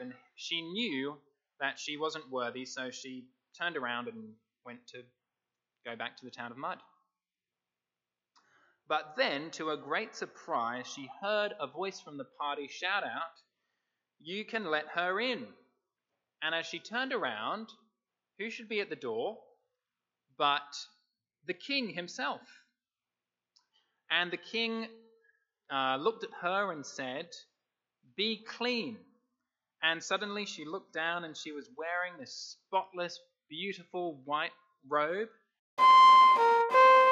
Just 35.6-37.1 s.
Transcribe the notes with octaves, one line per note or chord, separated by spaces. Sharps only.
C6
A#4
C5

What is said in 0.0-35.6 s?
And she knew that she wasn't worthy, so she turned around and went to go back to the town of Mud. But then, to her great surprise, she heard a voice from the party shout out, You can let her in. And as she turned around, who should be at the door but the king himself? And the king uh, looked at her and said, Be clean. And suddenly she looked down and she was wearing this spotless, beautiful white robe.